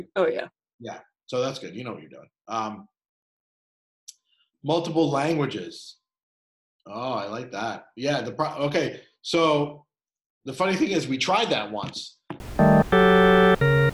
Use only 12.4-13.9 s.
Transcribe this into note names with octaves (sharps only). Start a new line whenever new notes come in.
D#3 G3 A3
F#3 G4 A4
C#3 A#4